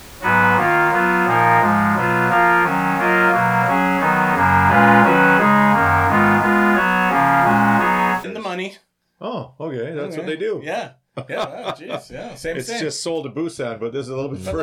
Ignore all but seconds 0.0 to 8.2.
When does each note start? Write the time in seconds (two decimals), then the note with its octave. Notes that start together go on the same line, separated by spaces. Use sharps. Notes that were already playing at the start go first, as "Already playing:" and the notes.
0.22 G#2 F#3 B3 F#4 B4
0.56 D#3 A#3 F4
0.91 F#3 B3 F4
1.26 A#2 F3 A#3 D#4 A#4
1.60 G#2 F3 G#3
1.94 B2 F#3 B3 F4
2.29 F3 A#3 F4 A#4
2.63 D#3 F#3 C#4
2.97 F#3 A#3 F4 A#4 D#5
3.31 B2 F#3 A#3
3.65 F#3 C#4 G#4
3.99 D#3 F#3 B3 D#4
4.34 F#2 C#3 F#3 A#3
4.68 A#2 G#3 C#4 F4 B4
5.03 D#3 F#3 C#4 F#4 B4
5.37 C#3 G#3 D#4 G#4
5.71 F#2 D#3 A#3
6.06 G#2 D#3 G#3 B3 F4
6.40 G#3 B3 F4
6.75 F#3 B3 F#4 C#5
7.09 C#3 F3 A#3 C#4
7.43 A#2 G#3 C#4 F#4
7.78 F#3 B3 D#4 G#4 C#5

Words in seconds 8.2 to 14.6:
Send the money. Oh, okay, that's what they do. Yeah, yeah. oh, Jeez, yeah. Same thing. It's just Seoul to Busan, but this is a little bit But further.